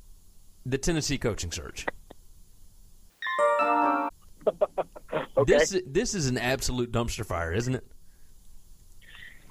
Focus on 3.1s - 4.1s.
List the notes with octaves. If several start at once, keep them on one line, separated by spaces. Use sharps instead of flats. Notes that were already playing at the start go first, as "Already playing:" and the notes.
C6 A6 A#6
A#4 D5
A#3 D4 F5 E6
C#4 G4 G5